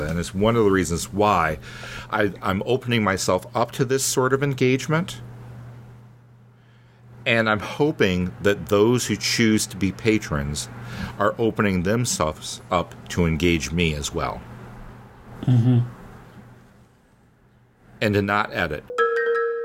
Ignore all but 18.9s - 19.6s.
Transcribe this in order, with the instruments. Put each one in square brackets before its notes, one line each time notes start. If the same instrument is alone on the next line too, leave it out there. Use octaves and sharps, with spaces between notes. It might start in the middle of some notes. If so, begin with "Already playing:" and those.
Already playing: [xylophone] B4
A#4 E6 G#6
G6 A#6
A#4
E6 G#6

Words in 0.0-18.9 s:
And it's one of the reasons why I, i'm opening myself up to this sort of engagement. And i'm hoping that those who choose to be patrons are opening themselves up to engage me as well and to not edit